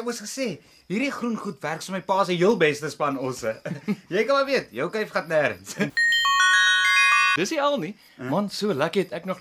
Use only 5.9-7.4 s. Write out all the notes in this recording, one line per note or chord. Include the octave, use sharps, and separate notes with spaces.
A#6
G7
C#6
F#6
G#6
F#6
C7
D#7
D6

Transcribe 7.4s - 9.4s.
dis nie al nie. Man, so lekker het ek nog